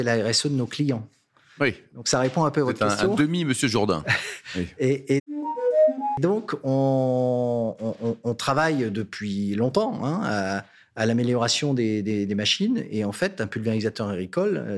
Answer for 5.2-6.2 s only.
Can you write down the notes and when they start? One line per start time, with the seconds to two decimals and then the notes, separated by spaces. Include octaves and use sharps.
5.28 D4
5.44 A#5
5.56 B4
5.72 D#5
5.87 C4
6.00 G#5